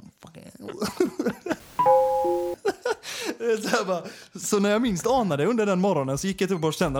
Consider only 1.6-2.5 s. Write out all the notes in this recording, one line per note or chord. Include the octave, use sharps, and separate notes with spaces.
B5
C5 G#5
F4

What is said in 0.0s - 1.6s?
fucking